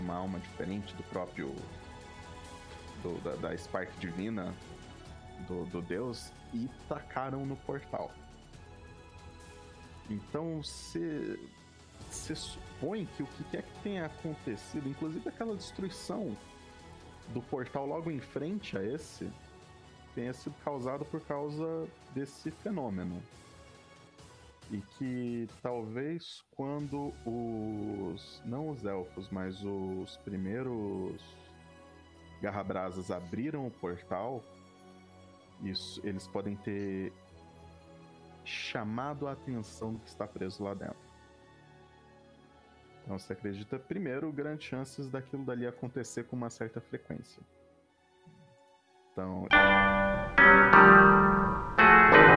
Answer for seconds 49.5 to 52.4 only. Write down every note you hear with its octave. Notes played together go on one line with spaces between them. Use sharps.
G2 D4 G5
F#3 G3 B3 C#4
D#3 F3 G3 A3
F3 A3 F#4 G#4
G#1 D3 E3 C4 D#4 B4